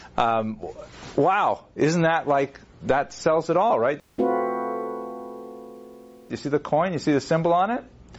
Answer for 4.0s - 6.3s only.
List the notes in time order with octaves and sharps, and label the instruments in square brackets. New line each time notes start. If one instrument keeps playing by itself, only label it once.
[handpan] A3 C4 F4 F#4 B4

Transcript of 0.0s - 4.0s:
Um, wow, isn't that like, that sells it all, right?